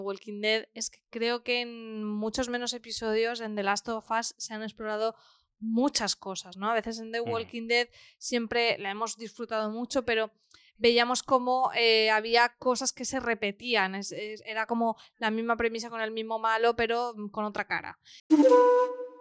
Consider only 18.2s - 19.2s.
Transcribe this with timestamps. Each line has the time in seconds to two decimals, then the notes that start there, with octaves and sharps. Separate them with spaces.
18.31 D#4
18.37 D4
18.43 C5
18.50 B4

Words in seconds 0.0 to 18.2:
Walking Dead, es que creo que en muchos menos episodios en The Last of Us se han explorado muchas cosas, ¿no? A veces en The Walking Dead siempre la hemos disfrutado mucho, pero veíamos como eh, había cosas que se repetían, era como la misma premisa con el mismo malo, pero con otra cara.